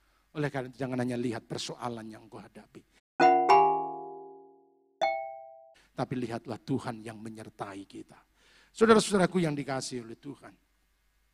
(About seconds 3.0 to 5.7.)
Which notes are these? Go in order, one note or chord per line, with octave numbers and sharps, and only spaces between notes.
C#4 F4 A#4 E5 F#5 B5
G4 G#4 F5 G#5 B5
E5 G5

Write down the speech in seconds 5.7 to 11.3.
Tapi lihatlah Tuhan yang menyertai kita. Saudara-saudaraku yang dikasih oleh Tuhan.